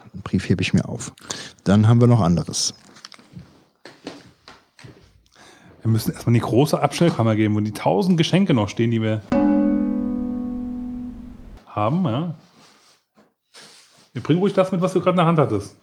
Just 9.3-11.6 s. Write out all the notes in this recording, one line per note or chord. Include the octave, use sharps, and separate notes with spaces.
G#3 A3 B3 D4 C#5